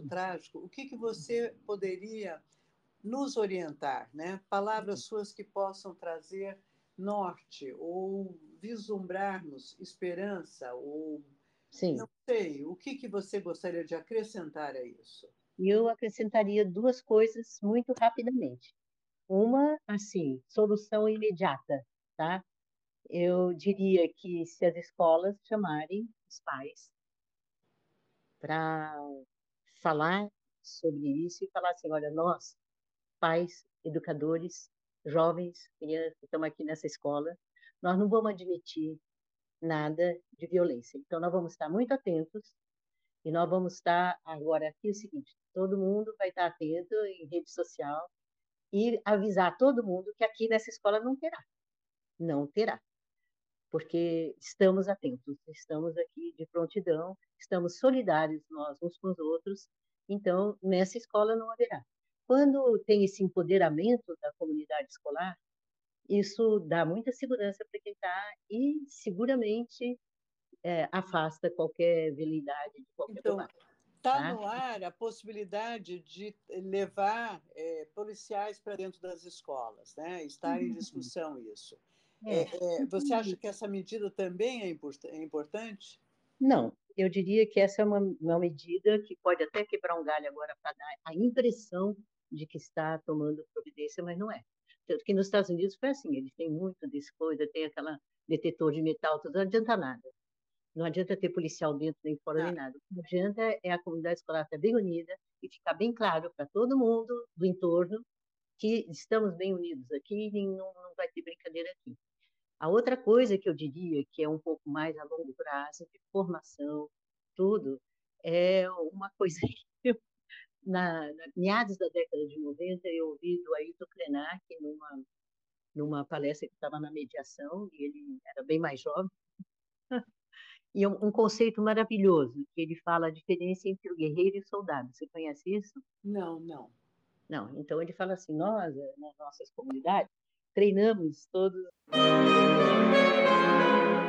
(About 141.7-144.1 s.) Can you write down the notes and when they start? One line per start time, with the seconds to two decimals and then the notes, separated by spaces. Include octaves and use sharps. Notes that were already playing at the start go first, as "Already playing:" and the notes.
141.93 D#3 G3 C4 D#5
142.26 D#5
142.59 F#3 A3 C4 D5
142.92 C#5
143.25 F3 G#3 C#4 C5
143.59 B4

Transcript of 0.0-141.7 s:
uhum. trágico, o que, que você poderia nos orientar? Né? Palavras uhum. suas que possam trazer norte ou vislumbrarmos esperança ou Sim. não sei o que que você gostaria de acrescentar a isso? Eu acrescentaria duas coisas muito rapidamente. Uma assim solução imediata tá? Eu diria que se as escolas chamarem os pais para falar sobre isso e falar assim olha nós pais educadores jovens, que estão aqui nessa escola, nós não vamos admitir nada de violência. Então, nós vamos estar muito atentos e nós vamos estar agora aqui o seguinte: todo mundo vai estar atento em rede social e avisar todo mundo que aqui nessa escola não terá, não terá, porque estamos atentos, estamos aqui de prontidão, estamos solidários nós uns com os outros. Então, nessa escola não haverá. Quando tem esse empoderamento da comunidade escolar, isso dá muita segurança para quem está e seguramente é, afasta qualquer velidade de qualquer então, Está tá? no ar a possibilidade de levar é, policiais para dentro das escolas, né? Está em uhum. discussão isso. É, é, você acha que essa medida também é, é importante? Não, eu diria que essa é uma, uma medida que pode até quebrar um galho agora para dar a impressão de que está tomando providência, mas não é. Tanto que nos Estados Unidos foi assim, eles têm muito desse coisa, tem aquela detetor de metal, tudo, não adianta nada. Não adianta ter policial dentro nem fora não. nem nada. O que adianta é a comunidade escolar estar bem unida e ficar bem claro para todo mundo do entorno que estamos bem unidos aqui e não, não vai ter brincadeira aqui. A outra coisa que eu diria, que é um pouco mais a longo prazo, de formação, tudo, é uma coisa que na, na meados da década de 90, eu ouvi do Ailton Krenak numa, numa palestra que estava na mediação, e ele era bem mais jovem, e um, um, conceito maravilhoso, que ele fala a diferença entre o guerreiro e o soldado. Você conhece isso? Não, não. Não, então ele fala assim, nós, nas nossas comunidades, treinamos todos